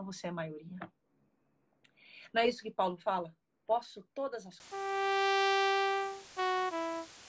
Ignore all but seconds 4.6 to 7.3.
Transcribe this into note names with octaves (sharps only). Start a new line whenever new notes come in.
G4
F#4
E4